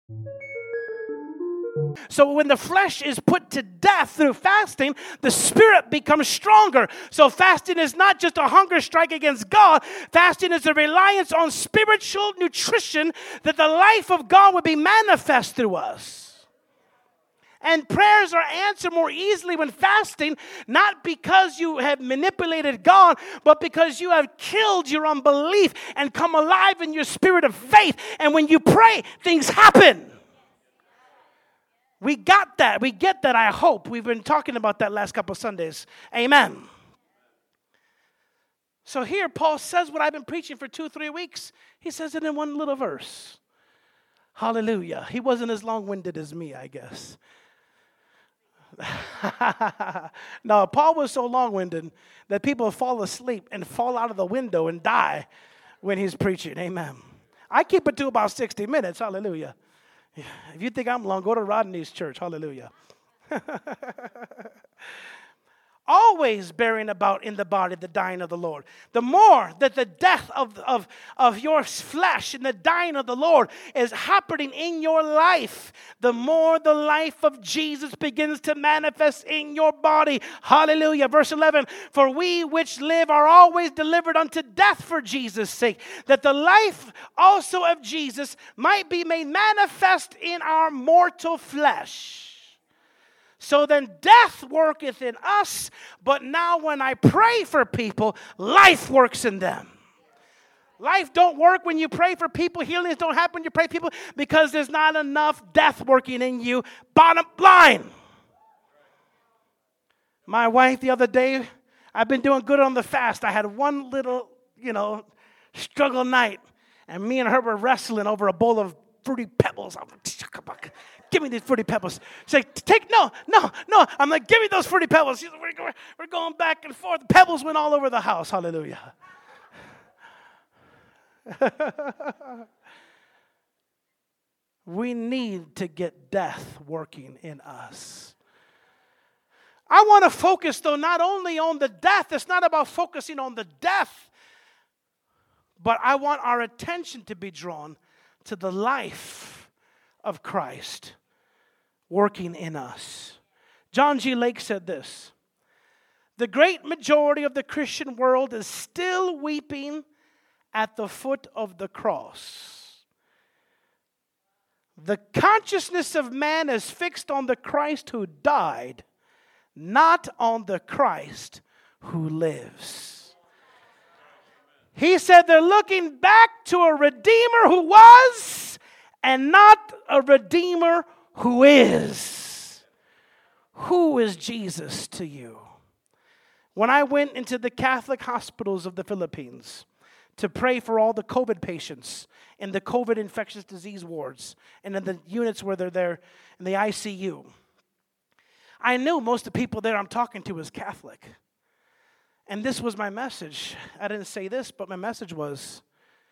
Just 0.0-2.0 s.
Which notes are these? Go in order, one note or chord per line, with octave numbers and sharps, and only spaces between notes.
A2
C#5
C#7
A#4
G#6
A4
D4
D#4
F4
A#4
D3